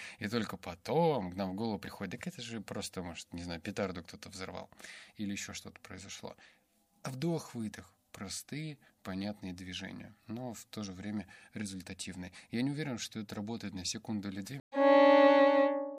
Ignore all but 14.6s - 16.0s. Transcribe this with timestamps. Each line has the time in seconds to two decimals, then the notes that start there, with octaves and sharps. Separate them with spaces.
14.76 C#4 D4